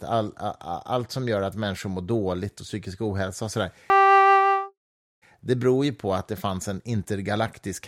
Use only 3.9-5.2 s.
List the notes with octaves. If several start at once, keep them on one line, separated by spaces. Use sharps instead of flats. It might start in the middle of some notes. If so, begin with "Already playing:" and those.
Already playing: G4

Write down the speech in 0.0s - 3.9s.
all, a- a- allt som gör att människor mår dåligt och psykisk ohälsa och sådär,